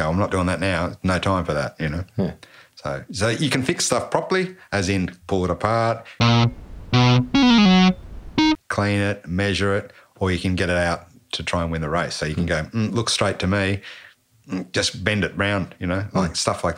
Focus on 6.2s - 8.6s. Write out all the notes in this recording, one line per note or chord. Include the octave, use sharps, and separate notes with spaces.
A#2
B2
C#4
B3
A#3
G#3
F#3
D#4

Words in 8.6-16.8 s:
clean it, measure it, or you can get it out to try and win the race. So you can go, mm, look straight to me, mm, just bend it round. You know, like stuff like